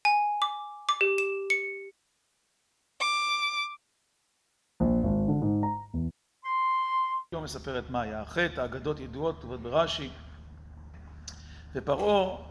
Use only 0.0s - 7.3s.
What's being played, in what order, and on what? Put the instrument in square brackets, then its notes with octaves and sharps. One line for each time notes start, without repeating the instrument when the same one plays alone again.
[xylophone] G#5
D6
D6
G4
E7
C#7
[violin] D6
[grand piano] A#1
G#1
D3
G#2
A#5
E2
[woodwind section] C6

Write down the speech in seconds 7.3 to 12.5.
לא מספרת מה היה החטא, האגדות ידועות, כתובות ברש"י. ופרעה,